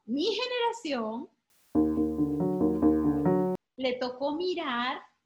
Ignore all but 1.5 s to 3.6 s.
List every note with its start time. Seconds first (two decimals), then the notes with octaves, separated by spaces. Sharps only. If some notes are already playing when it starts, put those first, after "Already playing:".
1.75 D#2
1.97 D#2
2.18 D3
2.40 F#3
2.60 D#2
2.82 D#2
3.04 D3
3.25 F#3